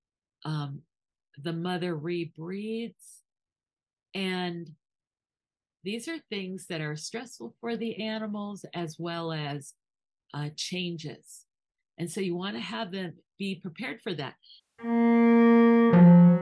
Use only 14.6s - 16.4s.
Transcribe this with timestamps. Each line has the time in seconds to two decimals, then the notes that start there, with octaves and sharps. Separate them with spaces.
14.83 A#3
15.93 F3 F#3